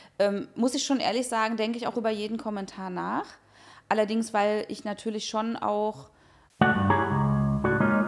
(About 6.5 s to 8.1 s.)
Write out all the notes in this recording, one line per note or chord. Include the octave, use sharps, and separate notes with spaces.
C#2 A3 F#4 D5 F#5
G2
E4 G4 G#4 C#5 A#5
C#2
A2 F#4 D5
G#3 A#3 C#4 D#4 F4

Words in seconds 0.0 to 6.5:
ähm, muss ich schon ehrlich sagen, denke ich auch über jeden Kommentar nach. Allerdings, weil ich natürlich schon auch